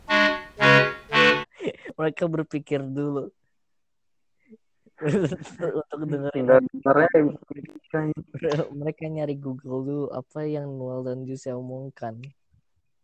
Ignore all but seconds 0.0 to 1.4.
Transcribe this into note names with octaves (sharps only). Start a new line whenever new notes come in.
G#3 D4 F#4
C#3 G#3 C#4 F#4 B4
D3 A3 D4 F#4 B4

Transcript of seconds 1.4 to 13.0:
mereka berpikir dulu untuk dengerin aja bikin. mereka nyari Google dulu apa yang Noel dan Juse omongkan